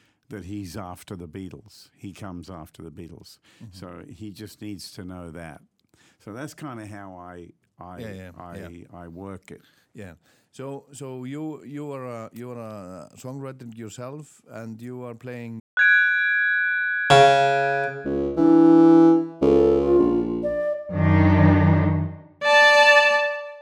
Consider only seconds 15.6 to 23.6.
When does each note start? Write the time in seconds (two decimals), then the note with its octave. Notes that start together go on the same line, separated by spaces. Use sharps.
15.77 F#6 G#6 D7
17.10 C#3
18.05 C#2
18.37 E3 D4
19.42 C#2 A4
19.81 F4
19.99 A#1
20.43 D5
20.94 F#2 D#3 D4 D#4
22.43 D5 A5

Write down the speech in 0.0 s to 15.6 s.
that he's after the Beatles. He comes after the Beatles. So he just needs to know that. So that's kind of how I I Yeah, yeah, I, yeah. I work it. Yeah. So so you you are a you are a songwriter yourself, and you are playing